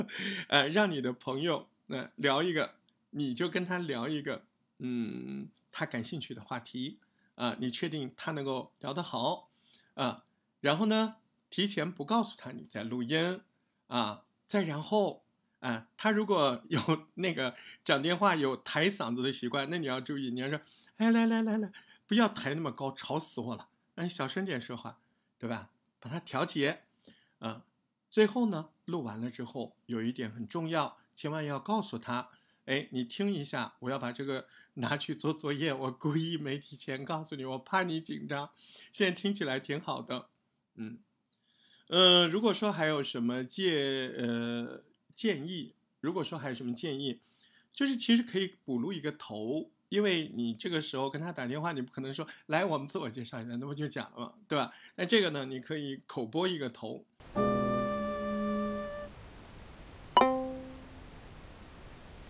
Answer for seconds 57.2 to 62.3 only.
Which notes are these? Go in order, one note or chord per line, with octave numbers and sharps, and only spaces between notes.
C#2 B2 G#4 D5
G#3
C4 B5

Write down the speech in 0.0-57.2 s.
呃，让你的朋友呃聊一个，你就跟他聊一个，嗯，他感兴趣的话题，啊，你确定他能够聊得好，啊，然后呢，提前不告诉他你在录音，啊，再然后。啊，他如果有那个讲电话有抬嗓子的习惯，那你要注意，你要说，哎，来来来来，不要抬那么高，吵死我了，让你小声点说话，对吧？把它调节，啊，最后呢，录完了之后，有一点很重要，千万要告诉他，哎，你听一下，我要把这个拿去做作业，我故意没提前告诉你，我怕你紧张，现在听起来挺好的，嗯，呃，如果说还有什么借，呃。建议，如果说还有什么建议，就是其实可以补录一个头因为你这个时候跟他打电话，你不可能说来我们自我介绍一下，那不就讲了吗？对吧？那这个呢，你可以口播一个头